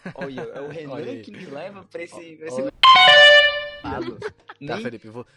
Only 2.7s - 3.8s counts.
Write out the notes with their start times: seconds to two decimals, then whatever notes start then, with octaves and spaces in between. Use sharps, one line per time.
2.84 C6
2.96 F#5
3.08 D5